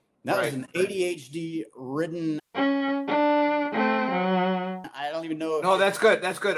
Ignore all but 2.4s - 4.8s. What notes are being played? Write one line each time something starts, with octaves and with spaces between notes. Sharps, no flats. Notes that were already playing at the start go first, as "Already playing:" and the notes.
C#4
D4
A3 C4
F#3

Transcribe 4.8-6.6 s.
I don't even know. If No, that's good. That's good.